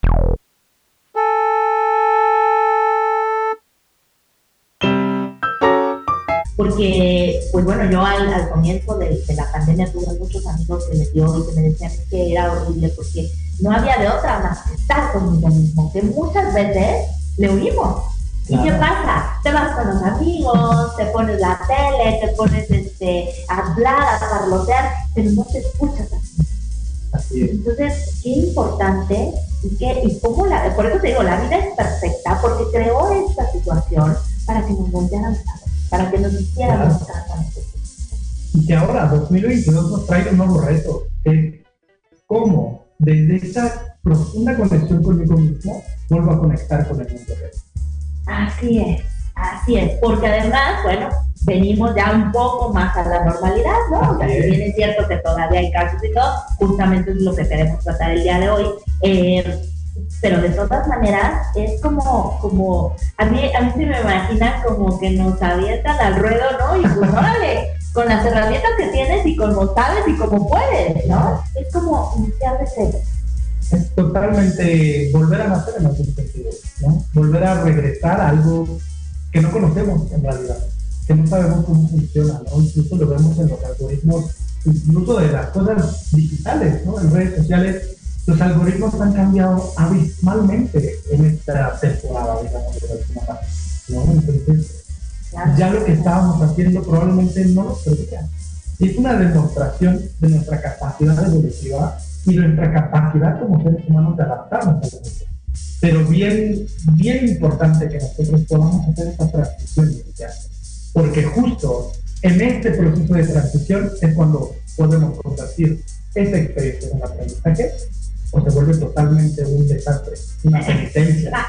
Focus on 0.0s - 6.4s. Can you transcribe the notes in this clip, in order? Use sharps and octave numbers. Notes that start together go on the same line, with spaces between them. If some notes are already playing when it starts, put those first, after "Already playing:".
E1
A4 G#5
C3 G3 E7 G7
E6 G6
C#4 F#4 A4 A#5 D6 A#6
D6
E5 G#5 C7